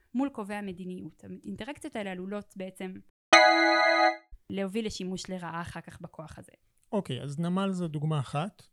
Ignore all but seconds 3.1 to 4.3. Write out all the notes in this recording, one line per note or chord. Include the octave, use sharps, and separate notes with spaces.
E4 D#5 F#5 G#5 B6 C7